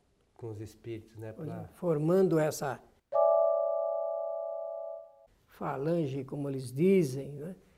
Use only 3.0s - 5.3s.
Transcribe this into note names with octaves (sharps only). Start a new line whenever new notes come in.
C#5 D5 E5 G#5 D6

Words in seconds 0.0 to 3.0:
Com os espíritos, né? Pra... Formando essa